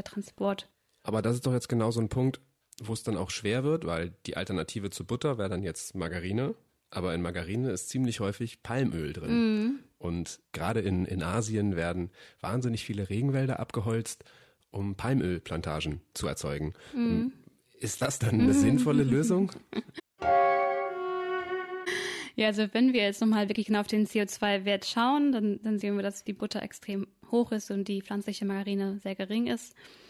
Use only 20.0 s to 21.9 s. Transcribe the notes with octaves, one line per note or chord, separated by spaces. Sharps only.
G4 C#5 F5
F#4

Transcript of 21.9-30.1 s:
Ja, also wenn wir jetzt nochmal wirklich genau auf den CO2-Wert schauen, dann, dann sehen wir, dass die Butter extrem hoch ist und die pflanzliche Margarine sehr gering ist.